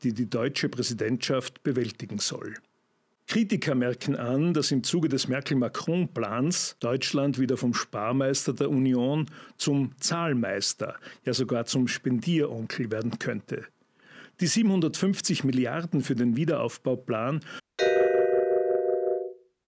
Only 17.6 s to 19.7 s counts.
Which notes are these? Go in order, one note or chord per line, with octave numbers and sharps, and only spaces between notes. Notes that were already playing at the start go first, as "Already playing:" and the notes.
F#4 G4 A#4 B4 D#5 F5